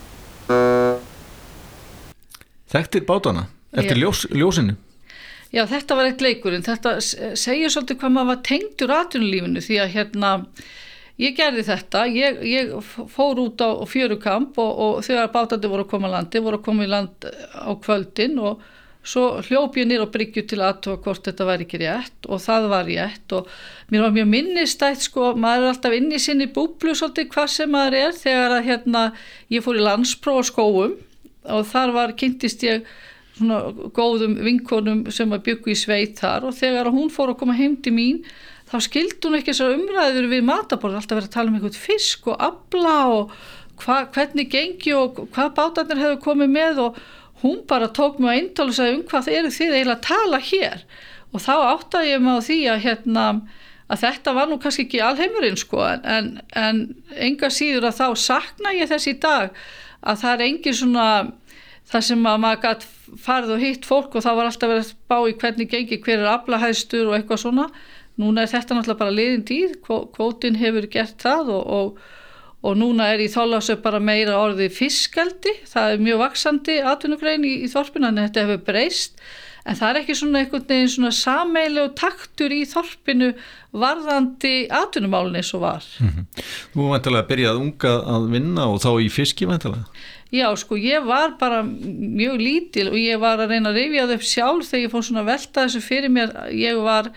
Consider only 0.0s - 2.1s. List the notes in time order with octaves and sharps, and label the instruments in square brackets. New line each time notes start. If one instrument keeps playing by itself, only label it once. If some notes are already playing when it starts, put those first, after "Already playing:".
[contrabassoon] B2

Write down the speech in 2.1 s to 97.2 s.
þekktir bátana eftir ljós, ljósinu. Já þetta var eitt leikurinn, þetta segir svolítið hvað maður var tengdur aðtunulífinu því að hérna Ég gerði þetta, ég, ég fór út á fjörukamp og, og þegar bátandi voru að koma að landi, voru að koma í land á kvöldin og svo hljóp ég nýra á bryggju til aðtóa hvort þetta væri ekki rétt og það var rétt og mér var mjög minnistætt sko, maður er alltaf inn í sinni búblu svolítið hvað sem maður er þegar að hérna ég fór í landspróf skóum og þar var, kynntist ég svona góðum vinkonum sem að byggja í sveit þar og þegar hún fór að koma heim til mín þá skildi hún ekki þessar umræður við mataborð, alltaf verið að tala um einhvern fisk og abla og hva, hvernig gengi og hvað bátarnir hefur komið með og hún bara tók mig að eintala og sagði um hvað eru þið eiginlega að tala hér? Og þá áttaði ég á því að, hérna, að þetta var nú kannski ekki alheimurinn sko en, en enga síður að þá sakna ég þess í dag að það er engin svona það sem að maður gæti farið og hitt fólk og þá var alltaf verið að bá í hvernig gengi hver er aflahæðstur og eitthvað svona Núna er þetta náttúrulega bara liðin tíð, kvótin hefur gert það og, og, og núna er í þólasöf bara meira orðið fiskaldi, það er mjög vaksandi atvinnugrein í, í þorpinu, en þetta hefur breyst, en það er ekki svona einhvern veginn svona sameilegu taktur í þorpinu varðandi atvinnumálun eins og var. Mm -hmm. Þú væntilega byrjaði unga að vinna og þá í fiski væntilega? Já, sko, ég var bara mjög lítil og ég var að reyna að reyfja þau upp sjálf þegar ég fór svona að velta þessu fyrir mér, ég var